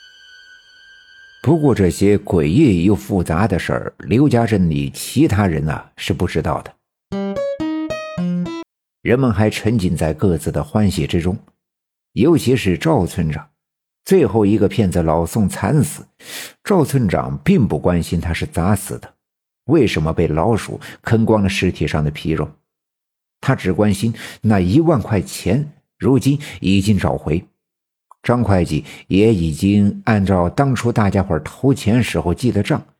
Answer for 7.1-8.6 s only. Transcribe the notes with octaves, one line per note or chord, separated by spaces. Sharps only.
G3
C#5
D#4
D#5
F3
E4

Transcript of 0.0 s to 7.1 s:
不过这些诡异又复杂的事儿，刘家镇里其他人啊是不知道的。